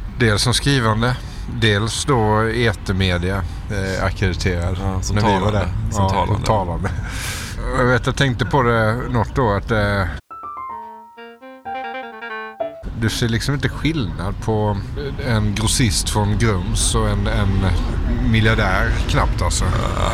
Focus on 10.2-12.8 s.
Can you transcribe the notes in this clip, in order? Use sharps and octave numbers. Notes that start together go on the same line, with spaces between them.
E6
D6
C6
A3 A#5
A#3
C4
A#3 G5
C4
A#3
C4
A#3
A3
A#3
A3
D3 E5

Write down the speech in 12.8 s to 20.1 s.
du ser liksom inte skillnad på en grossist från Grums och en, en miljardär knappt alltså.